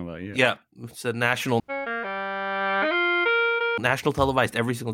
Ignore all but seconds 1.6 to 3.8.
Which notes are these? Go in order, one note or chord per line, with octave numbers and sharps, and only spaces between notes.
C#4
A#3
G3
D#4
F4
A#4
A#4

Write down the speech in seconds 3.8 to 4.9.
national televised every single